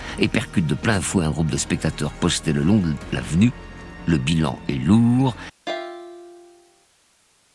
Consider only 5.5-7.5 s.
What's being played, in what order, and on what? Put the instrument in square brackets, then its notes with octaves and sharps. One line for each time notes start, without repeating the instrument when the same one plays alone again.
[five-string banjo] F4 G4 E5